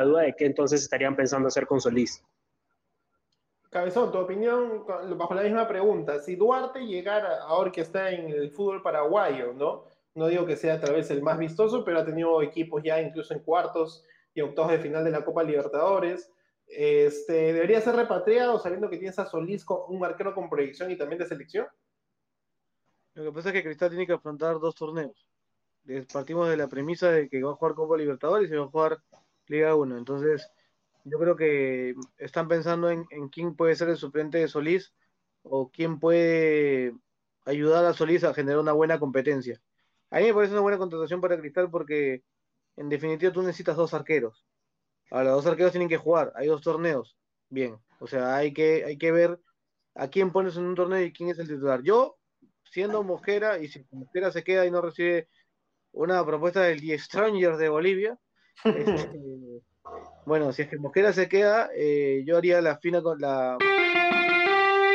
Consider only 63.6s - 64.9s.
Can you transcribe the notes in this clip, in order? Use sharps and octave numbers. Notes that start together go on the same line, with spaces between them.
G4
F4
F4
F4
F4
G4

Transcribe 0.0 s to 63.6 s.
duda de qué entonces estarían pensando hacer con Solís. Cabezón, tu opinión bajo la misma pregunta. Si Duarte llegara, ahora que está en el fútbol paraguayo, ¿no? No digo que sea tal vez el más vistoso, pero ha tenido equipos ya incluso en cuartos y octavos de final de la Copa Libertadores. Este, ¿Debería ser repatriado sabiendo que tienes a Solís, un arquero con proyección y también de selección? Lo que pasa es que Cristal tiene que afrontar dos torneos. Partimos de la premisa de que va a jugar Copa Libertadores y va a jugar Liga 1. Entonces, yo creo que están pensando en, quién puede ser el suplente de Solís o quién puede ayudar a Solís a generar una buena competencia. A mí me parece una buena contratación para Cristal porque en definitiva tú necesitas dos arqueros. Ahora, los dos arqueros tienen que jugar, hay dos torneos. Bien, o sea, hay que, hay que ver a quién pones en un torneo y quién es el titular. Yo, siendo Mosquera, y si Mosquera se queda y no recibe una propuesta del The Stranger de Bolivia, este, bueno, si es que Mosquera se queda, eh, yo haría la fina con la